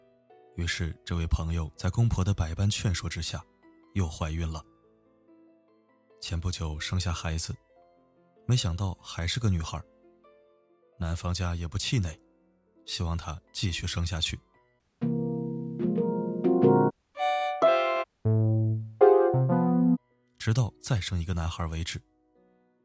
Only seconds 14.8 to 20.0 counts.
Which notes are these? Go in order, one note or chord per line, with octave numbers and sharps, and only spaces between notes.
C3 E3 A#3
F3 G#3 A#3 F4
F#3 A#4
F#3 C4 F4 F#4
A#2 D3 G#3 C4 F#4 A#4
D5 F#5
F4 G4 C5 E5
A2
F4 G4 G#4 C5 F#5
C3
F3 B3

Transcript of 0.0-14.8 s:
于是这位朋友在公婆的百般劝说之下，又怀孕了。前不久生下孩子，没想到还是个女孩。男方家也不气馁，希望她继续生下去，